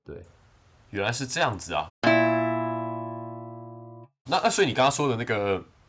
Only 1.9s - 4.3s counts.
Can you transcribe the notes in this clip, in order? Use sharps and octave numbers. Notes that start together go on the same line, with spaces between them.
A#2 E4